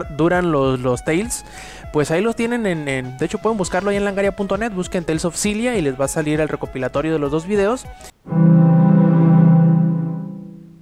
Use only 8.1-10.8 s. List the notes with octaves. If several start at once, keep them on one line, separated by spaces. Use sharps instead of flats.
C#3 E3 G3 C4